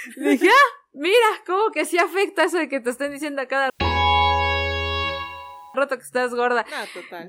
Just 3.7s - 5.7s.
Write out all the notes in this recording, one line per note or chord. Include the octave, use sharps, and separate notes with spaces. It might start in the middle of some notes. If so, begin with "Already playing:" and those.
E2 C#5 G#5 B5